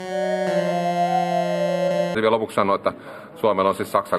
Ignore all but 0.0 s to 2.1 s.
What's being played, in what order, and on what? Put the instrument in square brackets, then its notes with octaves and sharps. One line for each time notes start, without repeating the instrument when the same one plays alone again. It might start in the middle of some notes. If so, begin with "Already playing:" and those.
Already playing: [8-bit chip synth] F#3
[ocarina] D5
D#5
D5
[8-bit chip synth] F3 [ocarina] D5
[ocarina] D#5
F5
F5
F5
F#5
F5
E5
D#5
D5
C#5
C#5
[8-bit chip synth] F3 [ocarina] D5